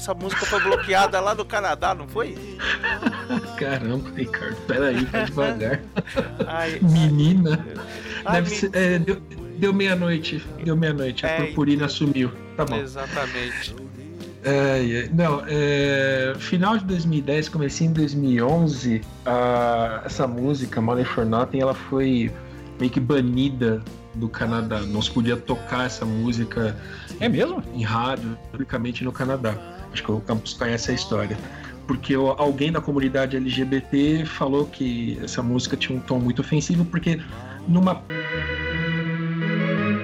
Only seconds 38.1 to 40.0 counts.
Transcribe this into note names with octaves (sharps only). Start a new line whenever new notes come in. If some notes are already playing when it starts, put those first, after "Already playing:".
Already playing: D#3 B4
D#2
E3
E3
G#3 B4
C#5
G#2 D#5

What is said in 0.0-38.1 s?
essa música foi bloqueada lá do Canadá, não foi? Caramba, Ricardo, peraí, vai devagar. Ai, Menina. ai, Deve me- ser, é, deu deu meia-noite. Deu meia-noite. A É, purpurina sumiu. Tá bom. Exatamente. É, é, não, é, final de 2010, comecinho de 2011, a- essa música, Money for Nothing, ela foi meio que banida do Canadá. Não se podia tocar essa música É mesmo? em rádio, publicamente no Canadá. Acho que o Campos conhece a história. Porque alguém da comunidade LGBT falou que essa música tinha um tom muito ofensivo, porque numa